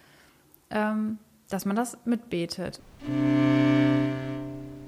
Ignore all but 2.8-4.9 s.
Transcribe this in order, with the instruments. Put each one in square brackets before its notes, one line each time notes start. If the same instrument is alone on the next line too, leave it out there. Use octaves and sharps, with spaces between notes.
[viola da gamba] C3 D4